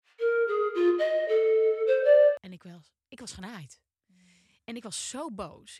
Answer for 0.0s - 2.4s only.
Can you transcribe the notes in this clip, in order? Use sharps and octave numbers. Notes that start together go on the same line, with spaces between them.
A#4
G#4
F4
D#5
A4
C5
D5